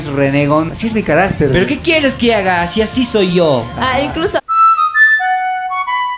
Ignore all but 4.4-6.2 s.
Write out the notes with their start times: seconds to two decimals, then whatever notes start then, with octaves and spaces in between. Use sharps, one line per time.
4.49 E6
4.77 D#6
4.95 A6
5.20 F#5
5.70 C#6
5.87 B5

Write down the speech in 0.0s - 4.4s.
renegón, así es mi carácter. ¿Pero qué quieres que haga si así soy yo? Ah, incluso